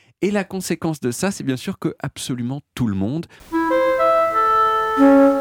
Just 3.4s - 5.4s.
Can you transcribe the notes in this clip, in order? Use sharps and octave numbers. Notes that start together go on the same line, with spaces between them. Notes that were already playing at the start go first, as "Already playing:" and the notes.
E4
C5
E5
A4
C#4